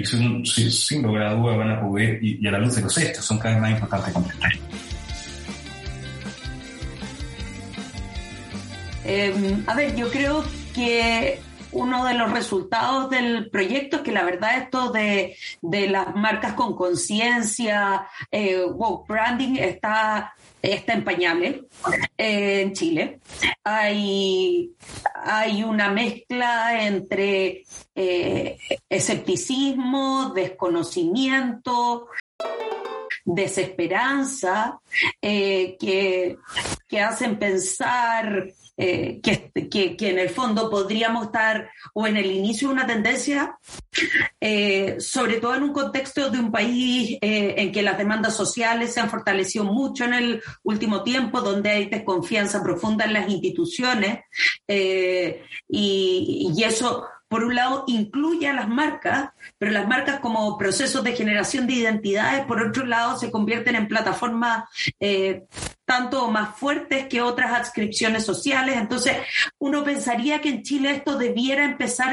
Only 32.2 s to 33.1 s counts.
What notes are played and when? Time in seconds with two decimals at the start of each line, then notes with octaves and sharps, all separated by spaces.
32.40 E5
32.45 A#4 D5
32.60 A4
32.71 G4 A#4
32.85 A4 C5